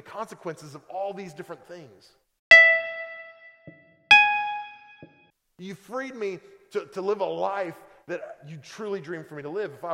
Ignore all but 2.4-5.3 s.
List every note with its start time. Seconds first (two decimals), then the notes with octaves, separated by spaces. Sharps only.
2.51 E5
4.11 G#5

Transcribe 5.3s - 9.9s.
You freed me to, to live a life that you truly dreamed for me to live if I